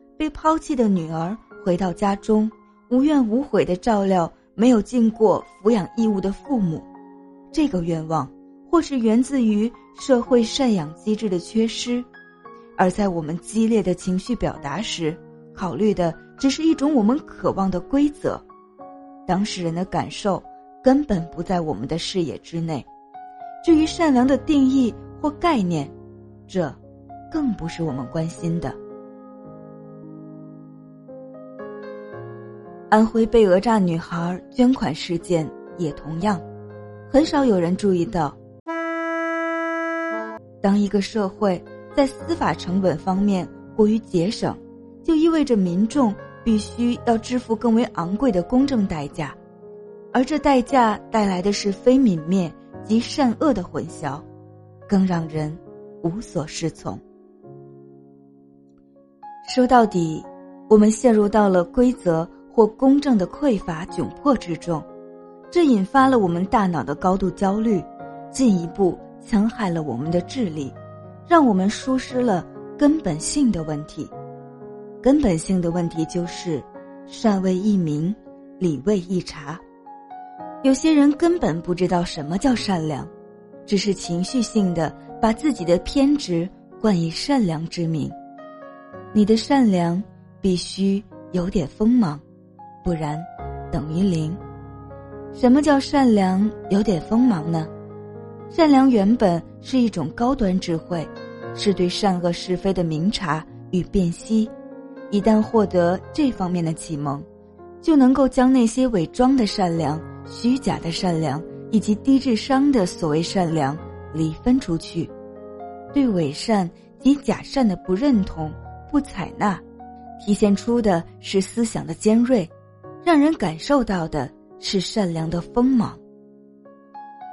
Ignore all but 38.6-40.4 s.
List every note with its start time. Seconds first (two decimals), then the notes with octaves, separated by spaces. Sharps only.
38.67 E4
40.11 A3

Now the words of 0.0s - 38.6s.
被抛弃的女儿回到家中，无怨无悔的照料没有尽过抚养义务的父母。这个愿望或是源自于社会赡养机制的缺失，而在我们激烈的情绪表达时，考虑的只是一种我们渴望的规则，当事人的感受根本不在我们的视野之内。至于善良的定义或概念，这更不是我们关心的。安徽被讹诈女孩捐款事件也同样，很少有人注意到，